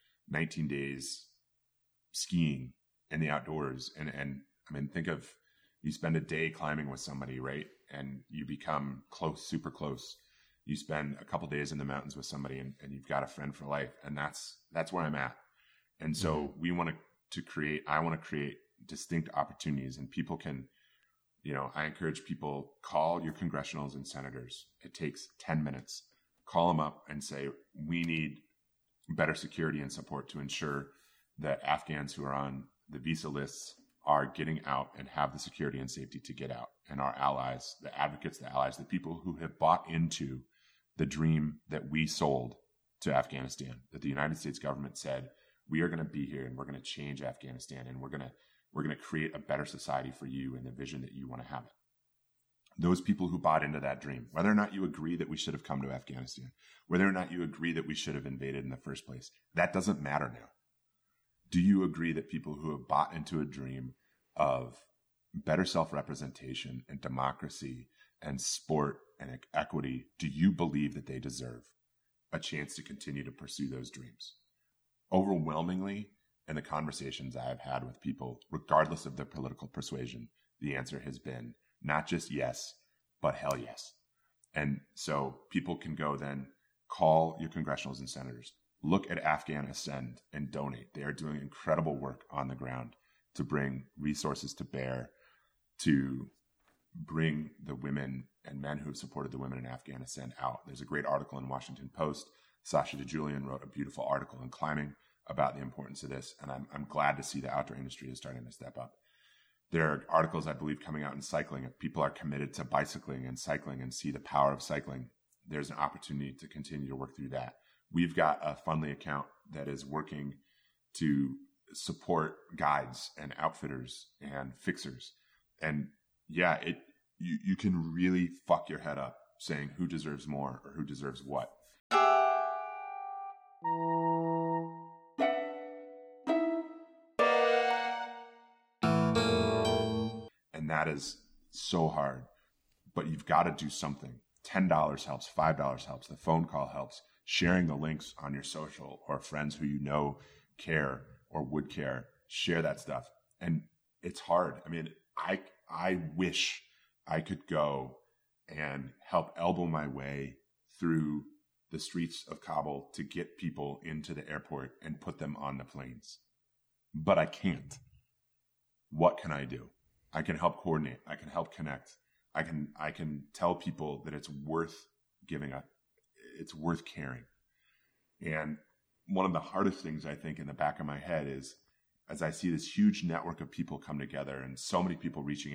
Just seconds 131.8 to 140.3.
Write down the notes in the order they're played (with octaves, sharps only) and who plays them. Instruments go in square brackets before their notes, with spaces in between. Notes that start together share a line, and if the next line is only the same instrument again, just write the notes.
[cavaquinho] G4 G#4 E5 F#5
[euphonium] E3 [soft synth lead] A#5
[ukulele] D4 B4 E5 F#5
D#4 E4 E5
[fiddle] A#3 [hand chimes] A#4 B4 D#5 [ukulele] D5 [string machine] F#5
[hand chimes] A#5
[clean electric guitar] A2 [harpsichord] E3 [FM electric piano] F#5 E6 F6
[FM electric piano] F2 A#4 C#6 [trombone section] A#2 G3 A3 [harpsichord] A#3 C#4
[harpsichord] G5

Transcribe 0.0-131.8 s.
19 days skiing in the outdoors. And, and I mean, think of you spend a day climbing with somebody, right? And you become close, super close. You spend a couple days in the mountains with somebody and, and you've got a friend for life. And that's, that's where I'm at. And so mm-hmm. we want to, to create, I want to create distinct opportunities and people can, you know, I encourage people call your congressionals and senators. It takes 10 minutes. Call them up and say, we need better security and support to ensure that Afghans who are on the visa lists are getting out and have the security and safety to get out. And our allies, the advocates, the allies, the people who have bought into the dream that we sold to Afghanistan, that the United States government said, we are going to be here and we're going to change Afghanistan and we're going to, we're going to create a better society for you and the vision that you want to have it. Those people who bought into that dream, whether or not you agree that we should have come to Afghanistan, whether or not you agree that we should have invaded in the first place, that doesn't matter now. Do you agree that people who have bought into a dream of better self representation and democracy and sport and equity, do you believe that they deserve a chance to continue to pursue those dreams? Overwhelmingly, in the conversations I have had with people, regardless of their political persuasion, the answer has been not just yes, but hell yes. And so people can go then call your congressionals and senators, look at Afghanistan and donate. They are doing incredible work on the ground to bring resources to bear to bring the women and men who have supported the women in Afghanistan out. There's a great article in Washington Post. Sasha DiGiulian wrote a beautiful article in Climbing about the importance of this. And I'm, I'm glad to see the outdoor industry is starting to step up. There are articles, I believe, coming out in cycling. If people are committed to bicycling and cycling and see the power of cycling, there's an opportunity to continue to work through that. We've got a Fundly account that is working to support guides and outfitters and fixers. And yeah, it, you, you can really fuck your head up saying who deserves more or who deserves what.